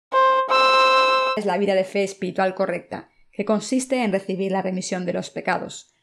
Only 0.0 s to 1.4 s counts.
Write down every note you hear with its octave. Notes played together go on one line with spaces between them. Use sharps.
C5
C5 E6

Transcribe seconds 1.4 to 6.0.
es la vida de fe espiritual correcta, que consiste en recibir la remisión de los pecados,